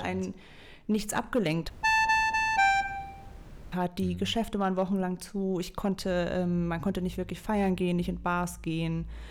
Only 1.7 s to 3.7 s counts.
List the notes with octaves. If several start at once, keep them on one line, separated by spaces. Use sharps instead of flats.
A5
A5
A5
G5